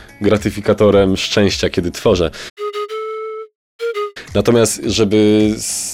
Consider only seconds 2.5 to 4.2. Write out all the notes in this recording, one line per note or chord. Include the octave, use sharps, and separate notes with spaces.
G#4
G#4
A4
A#4
G#4